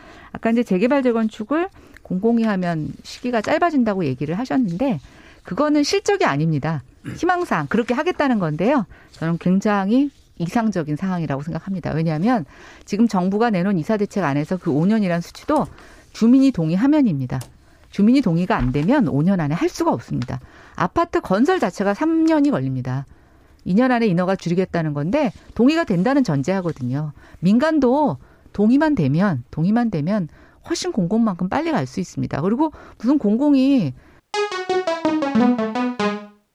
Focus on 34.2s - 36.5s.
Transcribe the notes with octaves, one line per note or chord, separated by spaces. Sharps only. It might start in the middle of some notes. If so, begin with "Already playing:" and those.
G#4
F#4
F#4
E4
D#4
C#4
A3
B3
A3
B3
G#3